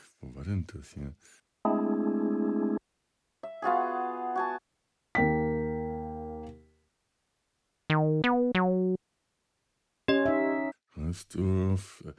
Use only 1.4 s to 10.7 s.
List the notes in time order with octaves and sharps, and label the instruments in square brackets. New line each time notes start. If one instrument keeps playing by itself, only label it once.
[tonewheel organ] G#3 A3 C4 D4 E4 G#4
[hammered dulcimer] E5
B3 F4 F#4 G#4
F#4 G#5 A5
[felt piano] D#2 A#3 G5 B6
[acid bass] D#3
B3
F#3
[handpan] C#4 [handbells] G4 D#5
[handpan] D#4 E5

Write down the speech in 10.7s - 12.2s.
Rösdorf.